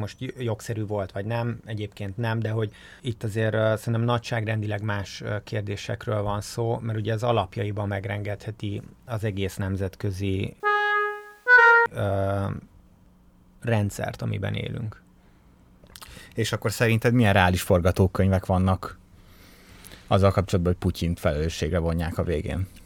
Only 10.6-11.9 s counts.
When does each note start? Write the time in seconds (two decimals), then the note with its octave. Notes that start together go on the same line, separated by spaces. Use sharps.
10.64 G#4
11.48 B4
11.58 A#4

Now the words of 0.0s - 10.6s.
most jogszerű volt, vagy nem, egyébként nem, de hogy itt azért szerintem nagyságrendileg más kérdésekről van szó, mert ugye az alapjaiban megrengetheti az egész nemzetközi